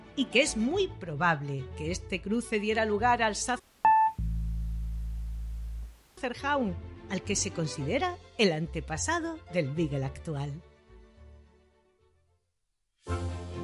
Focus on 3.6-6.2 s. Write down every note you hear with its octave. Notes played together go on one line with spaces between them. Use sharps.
A5
A1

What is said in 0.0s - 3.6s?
y que es muy probable que este cruce diera lugar al